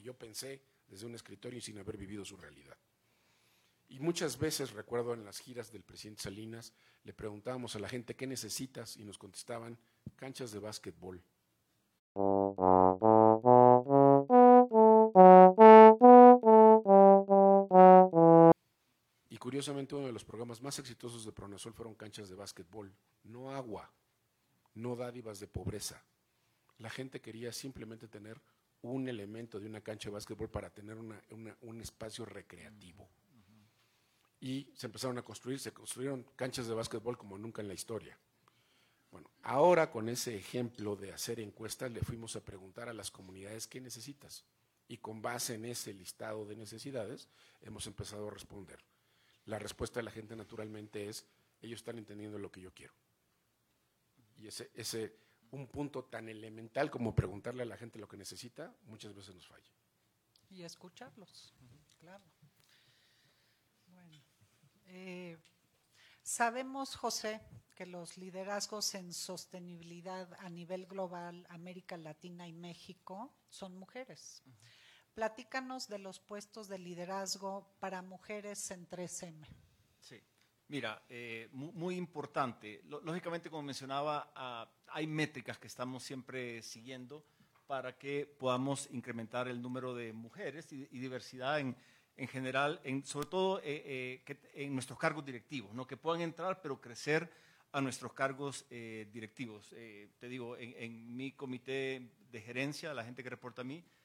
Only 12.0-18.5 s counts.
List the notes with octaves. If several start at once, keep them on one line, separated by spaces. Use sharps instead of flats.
G2
F#2
A2
B2
C#3
B3
A3
F#3
A3
B3
A3
G3
G3
F#3
E3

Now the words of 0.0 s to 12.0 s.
yo pensé desde un escritorio sin haber vivido su realidad. Y muchas veces, recuerdo en las giras del presidente Salinas, le preguntábamos a la gente qué necesitas y nos contestaban canchas de básquetbol.